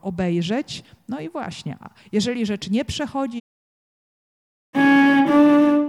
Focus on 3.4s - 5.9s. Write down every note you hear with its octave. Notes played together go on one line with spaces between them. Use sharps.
C#4
D4